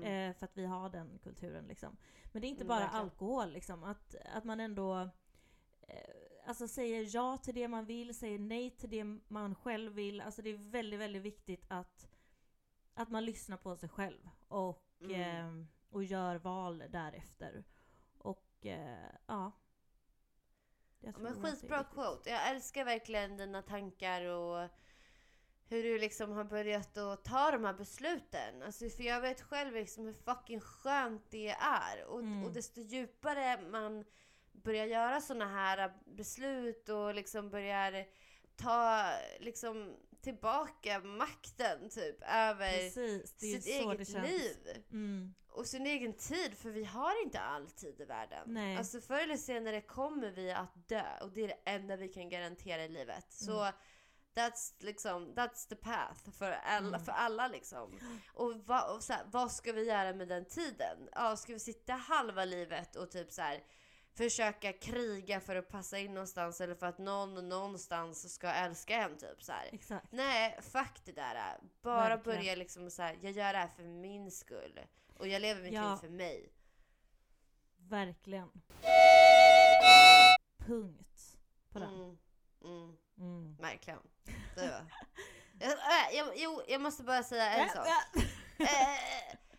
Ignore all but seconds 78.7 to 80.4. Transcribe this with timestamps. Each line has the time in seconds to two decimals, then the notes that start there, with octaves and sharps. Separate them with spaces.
78.87 E5 F#5
79.82 F#5 E6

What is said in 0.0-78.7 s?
Eh, för att vi har den kulturen liksom. Men det är inte Mm, bara verkligen. alkohol liksom. Att, att man ändå eh, alltså säger ja till det man vill, säger nej till det man själv vill. Alltså det är väldigt, väldigt viktigt att, att man lyssnar på sig själv. Och, Mm. eh, och gör val därefter. Och eh, ja. Jag Ja, Men skitbra quote. Jag älskar verkligen dina tankar och hur du liksom har börjat att ta de här besluten. Alltså, för jag vet själv liksom hur fucking skönt det är. Och, Mm. och desto djupare man börjar göra såna här beslut och liksom börjar ta liksom tillbaka makten typ över Precis, sitt eget liv. Mm. Och sin egen tid, för vi har inte all tid i världen. Nej. Alltså förr eller senare kommer vi att dö och det är det enda vi kan garantera i livet. Så Mm. That's liksom, that's the path för alla, Mm. för alla liksom. Och, va, och så här, vad ska vi göra med den tiden? Ja, ska vi sitta halva livet och typ så här försöka kriga för att passa in någonstans eller för att någon någonstans ska älska en typ så. Nej, fuck det där. Bara Verkligen. börja liksom så här, jag gör det här för min skull. Och jag lever mitt Ja. liv för mig. Verkligen.